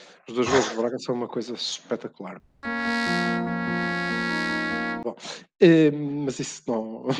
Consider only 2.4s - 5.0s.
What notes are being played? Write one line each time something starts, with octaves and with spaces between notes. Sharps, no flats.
A#3 C#4
A#3
F3
A#3
F3 C#4
F3
A#3
A#3
D#4
D#4
A#3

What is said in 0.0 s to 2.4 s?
Os dois gols do Braga são uma coisa espetacular.